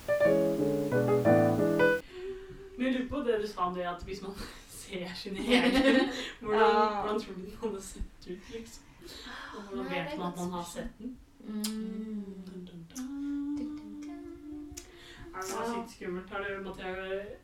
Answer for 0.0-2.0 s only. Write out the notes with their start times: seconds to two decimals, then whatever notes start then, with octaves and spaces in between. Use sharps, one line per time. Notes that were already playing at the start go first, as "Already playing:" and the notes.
0.08 D5
0.20 D5
0.25 E3 G#3 C#4 C#5
0.58 D3 G#3 C#4
0.91 B2 G#3 D4 B4
1.08 G#4
1.25 A2 E3 B3 D4 D5
1.58 E3 G#3 D4
1.79 B4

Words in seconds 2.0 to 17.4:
Men jeg lurer på det du sa om det at hvis man ser sine egen Hvordan, Ja. hvordan tror du den hadde sett ut, liksom? Og hvordan Nei, vet man at man har sett den? Mm. Dun, dun, dun. Er det noe sykt skummelt? Har du, Mathea,